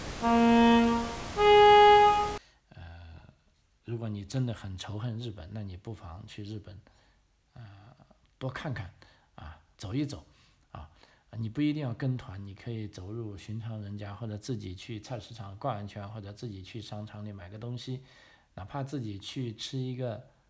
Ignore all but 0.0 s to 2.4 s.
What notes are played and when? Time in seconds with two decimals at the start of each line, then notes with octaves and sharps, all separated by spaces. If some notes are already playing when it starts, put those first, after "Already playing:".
0.23 A#3
1.38 G#4